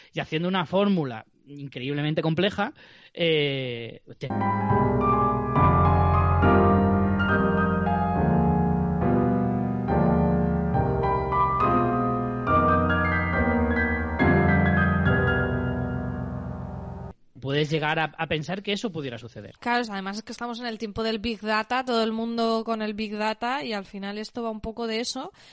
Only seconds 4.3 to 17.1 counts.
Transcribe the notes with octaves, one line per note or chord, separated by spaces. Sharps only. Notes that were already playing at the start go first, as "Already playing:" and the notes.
Already playing: G#2 G3 C4 F4 G5
G5 B5
G#5
C2 B2 G#3 D4 G5 B5
D6
G#5 C6
F1 F2 D3 F3 B5 D6
G#5 C6
C6 D#6
G2 D#3 G3 C4 F4 D6 F6
F6
F2 D#3 G3 D#6 G6
D#6 G6
F5 G#5
D#2 D3 F3 G#3
B2 G3 B3 F4
D#2 D3 F3 G#3 D4 G5
C2 C3 D#3 G5
G5 B5
B5 D6
B2 G#3 C4 F4 C6 D#6
F2 D#3 B3 D#4 D6 F6
D#6 G6
F6 G#6
C7
G6 B6
D#2 D#3 B3 G6 B6
G#6
G6 B6
F2 D3 G3 C4 F4 G#6 C7
G6 B6
G#6
D#6 G6
C2 B2 B3 F6 G#6
F6 G#6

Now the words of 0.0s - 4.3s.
y haciendo una fórmula increíblemente compleja, eh,